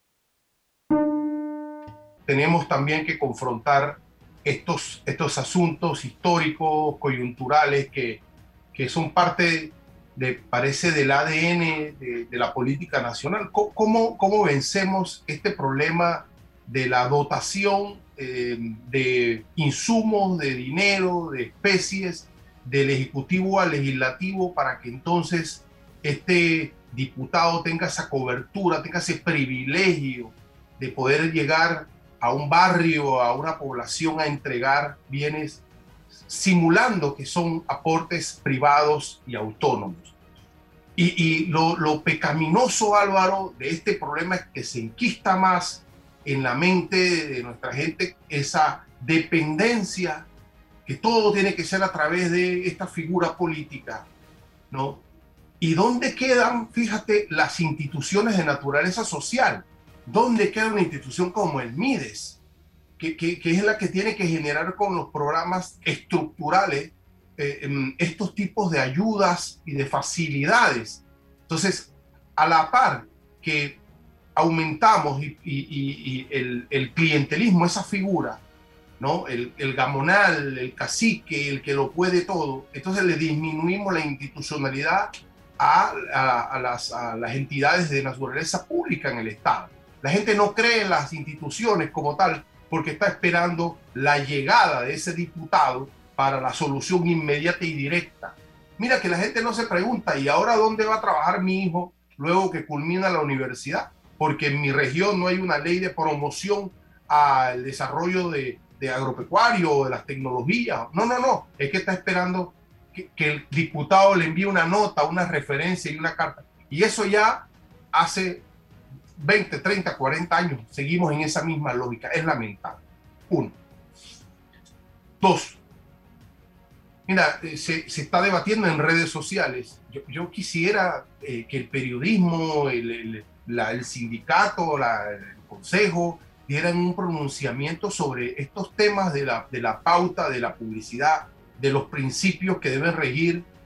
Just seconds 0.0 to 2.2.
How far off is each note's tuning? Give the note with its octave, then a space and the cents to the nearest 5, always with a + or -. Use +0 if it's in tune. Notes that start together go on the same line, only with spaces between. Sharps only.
D4 +35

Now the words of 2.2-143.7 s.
tenemos también que confrontar estos, estos asuntos históricos, coyunturales, que, que son parte, de, parece, del ADN de, la política nacional. ¿Cómo, ¿Cómo, vencemos este problema de la dotación eh, de insumos, de dinero, de especies, del Ejecutivo al Legislativo, para que entonces este diputado tenga esa cobertura, tenga ese privilegio de poder llegar a un barrio, a una población a entregar bienes simulando que son aportes privados y autónomos. Y, lo, pecaminoso, Álvaro, de este problema es que se enquista más en la mente de nuestra gente esa dependencia, que todo tiene que ser a través de esta figura política, ¿no? ¿Y dónde quedan, fíjate, las instituciones de naturaleza social? ¿Dónde queda una institución como el MIDES, que, es la que tiene que generar con los programas estructurales eh, em, estos tipos de ayudas y de facilidades? Entonces, a la par que aumentamos y, el, clientelismo, esa figura, ¿no? El, el, gamonal, el cacique, el que lo puede todo, entonces le disminuimos la institucionalidad a, a, las, a, las, entidades de naturaleza pública en el Estado. La gente no cree en las instituciones como tal porque está esperando la llegada de ese diputado para la solución inmediata y directa. Mira que la gente no se pregunta, ¿y ahora dónde va a trabajar mi hijo luego que culmina la universidad? Porque en mi región no hay una ley de promoción al desarrollo de, de agropecuario de las tecnologías. No, no, no, es que está esperando que, el diputado le envíe una nota, una referencia y una carta. Y eso ya hace 20, 30, 40 años seguimos en esa misma lógica. Es lamentable. Uno. Dos. Mira, eh, se, se está debatiendo en redes sociales. Yo, quisiera eh, que el periodismo, el, el, sindicato, el consejo, dieran un pronunciamiento sobre estos temas de la, de la pauta, de la publicidad, de los principios que deben regir